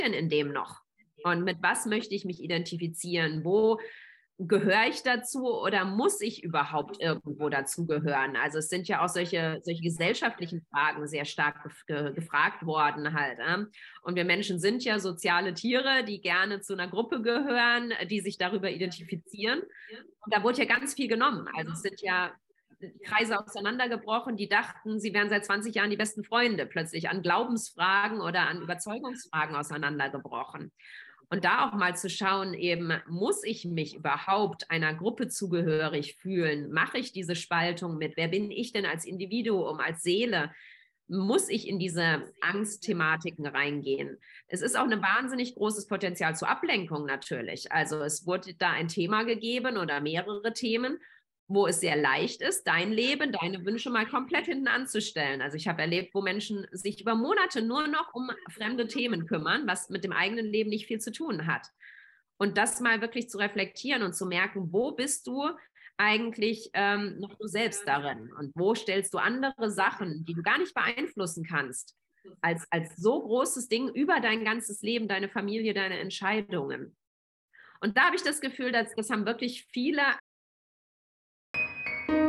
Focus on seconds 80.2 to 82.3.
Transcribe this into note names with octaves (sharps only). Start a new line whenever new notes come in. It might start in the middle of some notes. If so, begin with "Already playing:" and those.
D#7
C#7
D#4